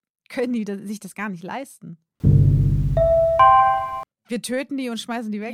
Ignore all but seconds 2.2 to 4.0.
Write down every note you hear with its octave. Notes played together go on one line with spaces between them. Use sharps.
G1 C2
E5
G5 C6